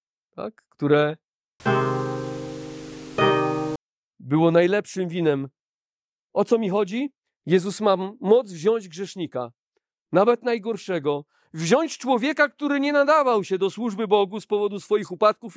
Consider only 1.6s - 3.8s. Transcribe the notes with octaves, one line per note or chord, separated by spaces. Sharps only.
C3 D#3 G#3 C4 C5
C3 D#3 G3 D#5